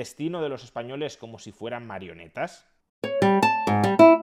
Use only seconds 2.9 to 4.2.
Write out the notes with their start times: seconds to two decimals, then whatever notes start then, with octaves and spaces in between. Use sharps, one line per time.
3.04 C#5
3.22 G3
3.42 A5
3.67 G#2
3.84 G3
3.99 E4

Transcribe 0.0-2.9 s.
destino de los españoles como si fueran marionetas?